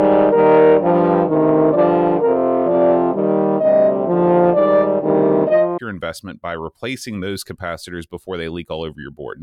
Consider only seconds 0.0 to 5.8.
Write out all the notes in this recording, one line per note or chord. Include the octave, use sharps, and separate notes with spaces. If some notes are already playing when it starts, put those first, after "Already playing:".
Already playing: G#2 D#3 G3
D#2 D#3 G3 A#4
G2 F3
D2 C3 D#3
G2 D3 F3 D5
F2 C3 F3 A#4
F2 C3 F3 D5
D#2 D#3 G3
D2 C3 G3 D#5
D#2 D3 F3
G#2 D#3 G3 D5
D2 C3 D#3 G3
F3 D#5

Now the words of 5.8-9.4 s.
your investment by replacing those capacitors before they leak all over your board.